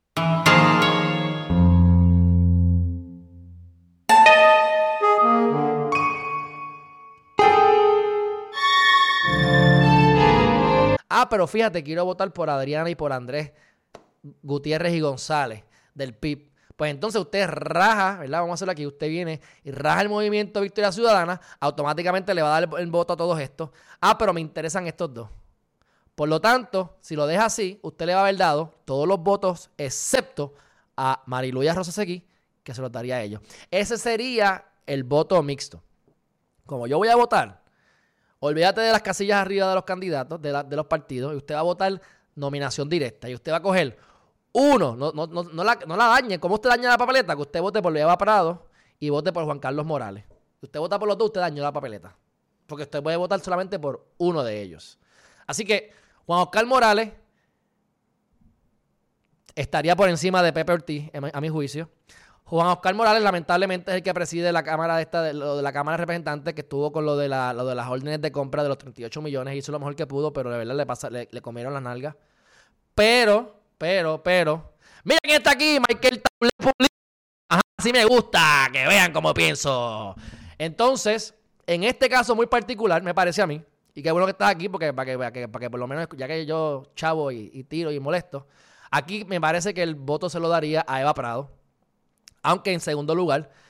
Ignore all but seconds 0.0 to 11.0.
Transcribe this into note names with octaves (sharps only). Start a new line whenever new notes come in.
E3
D#3 F3 A#3 G#4 F5 A5
C#5
F2
A5
D#5
G#4
A#3
D3
C#6 D#7
G#4 A4 G5 D#6
C#6 A6 A#6
C#2 D3 F3 A6
A4 A5
G#1 A#3 G#4 B4
D4 C5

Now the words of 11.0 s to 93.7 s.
Ah, pero fíjate, quiero votar por Adriana y por Andrés Gutiérrez y González del PIB. Pues entonces usted raja, ¿verdad? Vamos a hacerlo aquí. Usted viene y raja el movimiento Victoria Ciudadana, automáticamente le va a dar el, voto a todos estos. Ah, pero me interesan estos dos. Por lo tanto, si lo deja así, usted le va a haber dado todos los votos, excepto a Mariluya Rosasegui, que se los daría a ellos. Ese sería el voto mixto. Como yo voy a votar, olvídate de las casillas arriba de los candidatos, de, de los partidos, y usted va a votar nominación directa. Y usted va a coger uno, no, no, no, no, la, no la dañe. ¿Cómo usted daña la papeleta? Que usted vote por Eva Prado y vote por Juan Carlos Morales. usted vota por los dos, usted dañó la papeleta. Porque usted puede votar solamente por uno de ellos. Así que Juan Oscar Morales estaría por encima de Pepe Ortiz, a mi juicio. Juan Oscar Morales, lamentablemente, es el que preside la Cámara de esta, de, la Cámara de Representantes, que estuvo con lo de, la, lo de las órdenes de compra de los 38 millones, hizo lo mejor que pudo, pero de verdad le, pasa, le, le comieron las nalgas. Pero pero, pero. Mira quién está aquí, Michael Ajá, así me gusta, que vean cómo pienso. Entonces, en este caso muy particular, me parece a mí, y qué bueno que estás aquí, porque para que, para que, por lo menos, ya que yo chavo y, tiro y molesto, aquí me parece que el voto se lo daría a Eva Prado. Aunque en segundo lugar